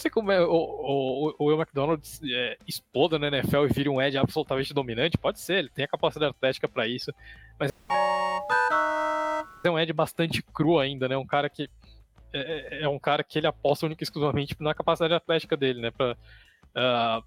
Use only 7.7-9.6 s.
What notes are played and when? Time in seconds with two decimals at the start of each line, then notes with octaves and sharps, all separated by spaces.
7.90 F#3 D5 G#5 A#5 C#6
8.50 B4 A5 D#6 G6
8.70 D#4 E5 C#6 E6 F#6